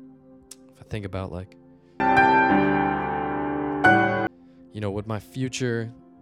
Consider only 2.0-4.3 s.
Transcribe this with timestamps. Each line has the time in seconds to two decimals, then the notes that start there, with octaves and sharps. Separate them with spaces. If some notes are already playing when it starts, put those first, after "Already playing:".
Already playing: C2 C3 E3 G3 G5 A5 A6
2.17 G5 G6
2.49 D2 D3 G3
3.84 A2 G3 F#5 F#6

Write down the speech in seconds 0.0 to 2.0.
If I think about like,